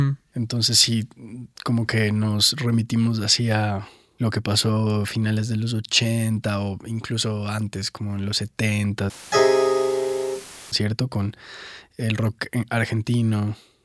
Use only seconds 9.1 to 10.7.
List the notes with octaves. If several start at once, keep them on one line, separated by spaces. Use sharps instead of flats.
C3 D#4 G#4 D#5 E5 G#5